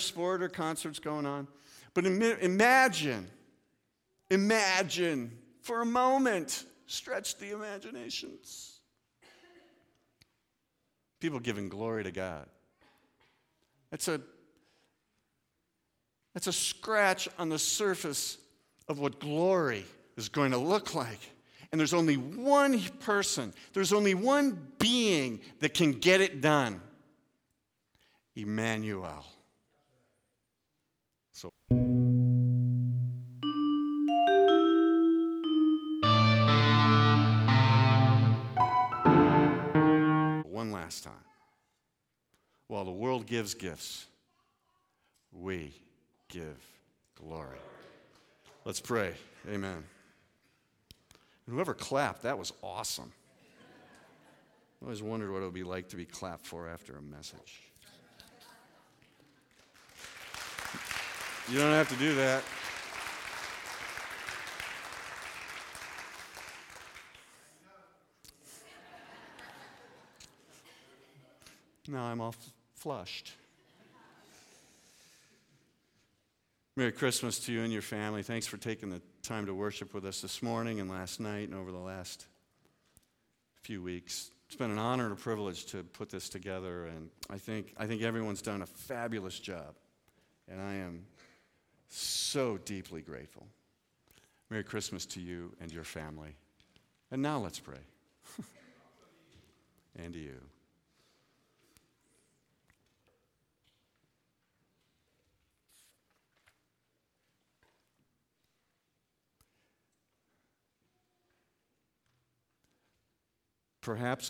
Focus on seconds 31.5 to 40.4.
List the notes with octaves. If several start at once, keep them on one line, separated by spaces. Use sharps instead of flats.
B2
D4
F5
G4
E4
D#4
A2 D5
D3
C3
F#5 B5
E6
D2 G2 B2 D3 F3 C4
D#3